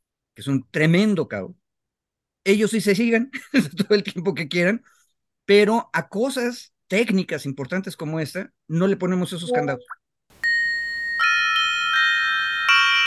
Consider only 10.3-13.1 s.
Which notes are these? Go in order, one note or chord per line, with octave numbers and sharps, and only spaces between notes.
A#6
E6 F6 A6 D#7
G7
G6 A#6
C#6 F6 D7 E7 F#7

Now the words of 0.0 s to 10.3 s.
que es un tremendo caos, ellos sí se sigan todo el tiempo que quieran, pero a cosas técnicas importantes como esta, no le ponemos esos candados.